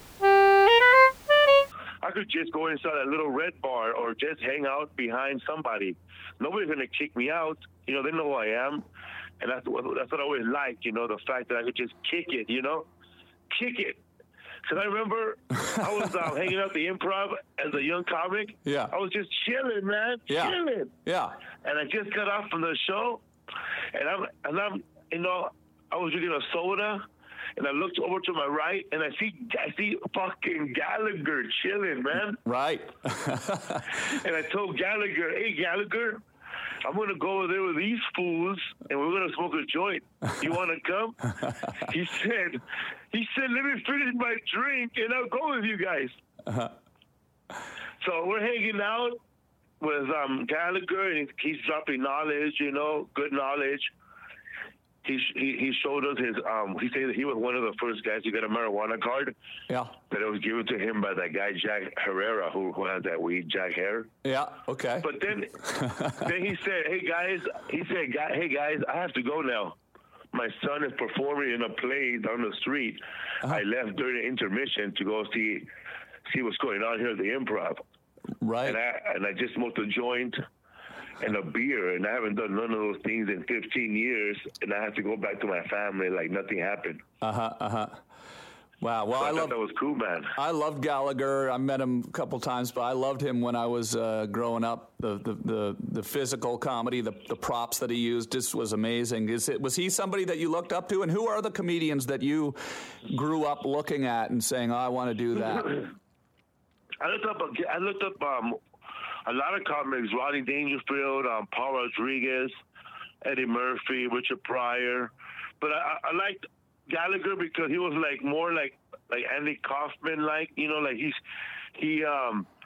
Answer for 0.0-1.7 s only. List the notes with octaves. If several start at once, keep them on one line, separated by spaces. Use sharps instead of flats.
G4
A#4
B4
C5
D5
C#5